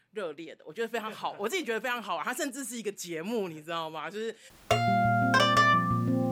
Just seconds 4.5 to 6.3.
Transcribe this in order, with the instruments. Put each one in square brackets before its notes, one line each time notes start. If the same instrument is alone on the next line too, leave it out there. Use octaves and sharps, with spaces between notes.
[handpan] A#2 [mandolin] F5
[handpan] G3
A#2
C4
[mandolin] C5
[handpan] A#3 [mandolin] D5
[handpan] A#2 [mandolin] D5
[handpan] F3
A#2
C4